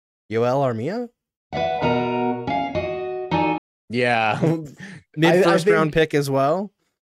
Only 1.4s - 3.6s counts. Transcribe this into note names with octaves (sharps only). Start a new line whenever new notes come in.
B4 D5 E5 F#5
B2 F#4 A#4 D#5 A#5
C#4 F5
F#4 D#5
D#4 F#4 A4 D5 G#5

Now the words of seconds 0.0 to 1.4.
Joel Armia.